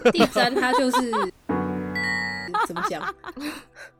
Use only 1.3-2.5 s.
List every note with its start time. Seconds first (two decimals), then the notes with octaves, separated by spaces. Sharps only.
1.49 F#2 D3 F#3 B3
1.96 B6
2.04 A#6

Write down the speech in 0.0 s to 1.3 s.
地展它，就是